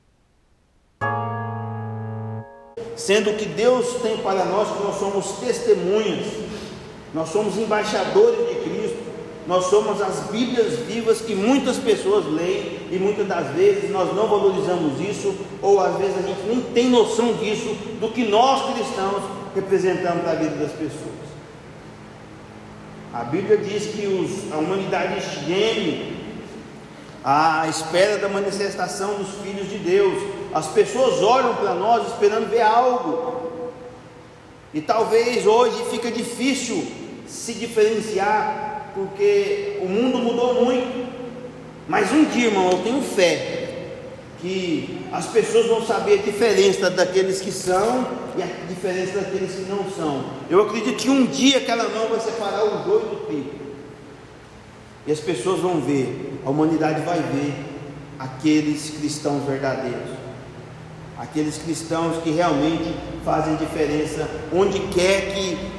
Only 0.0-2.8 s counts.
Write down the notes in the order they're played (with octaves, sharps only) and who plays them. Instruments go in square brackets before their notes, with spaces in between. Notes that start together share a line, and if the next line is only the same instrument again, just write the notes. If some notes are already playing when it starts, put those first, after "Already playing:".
[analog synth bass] A2 [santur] A#3 G#4 C#5